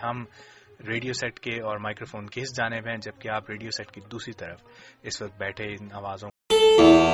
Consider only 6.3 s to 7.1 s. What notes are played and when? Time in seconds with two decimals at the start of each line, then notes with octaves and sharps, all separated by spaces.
6.50 A4
6.78 E2